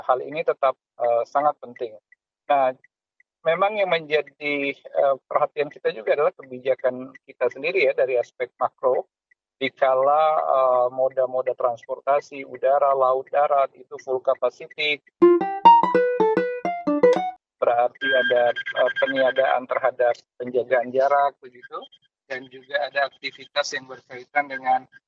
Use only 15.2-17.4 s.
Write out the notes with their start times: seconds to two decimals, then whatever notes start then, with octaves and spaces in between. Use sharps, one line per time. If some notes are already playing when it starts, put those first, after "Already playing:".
15.22 F4
15.41 G4
15.65 A#5
15.83 B5
15.94 B4
16.20 A4
16.37 B4
16.65 F5
16.87 D4
17.03 B4
17.16 F#5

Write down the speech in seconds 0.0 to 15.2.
Hal ini tetap uh, sangat penting. Nah, memang yang menjadi uh, perhatian kita juga adalah kebijakan kita sendiri ya dari aspek makro. Dikala uh, moda-moda transportasi udara, laut, darat itu full capacity,